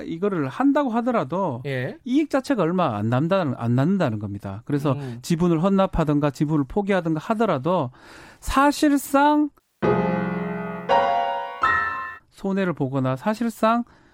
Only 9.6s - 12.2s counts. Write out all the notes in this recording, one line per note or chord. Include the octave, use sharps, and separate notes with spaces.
C2 F3 G#4
B4 C#5 F5 G5 A#5 B5
C6 E6 A6 A#6